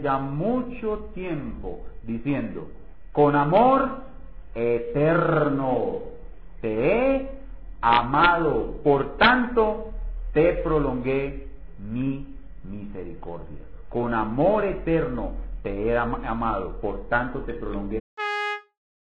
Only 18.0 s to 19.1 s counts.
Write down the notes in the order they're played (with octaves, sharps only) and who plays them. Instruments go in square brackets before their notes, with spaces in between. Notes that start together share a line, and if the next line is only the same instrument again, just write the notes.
[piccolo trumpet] G#4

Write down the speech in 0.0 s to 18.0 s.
ya mucho tiempo, diciendo, con amor eterno te he amado, por tanto te prolongué mi misericordia. Con amor eterno te he amado, por tanto te prolongué